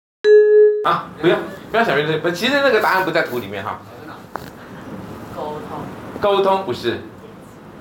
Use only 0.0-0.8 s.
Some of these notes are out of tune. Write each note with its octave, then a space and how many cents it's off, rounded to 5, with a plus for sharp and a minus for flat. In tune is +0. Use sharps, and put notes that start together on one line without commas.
G#4 +30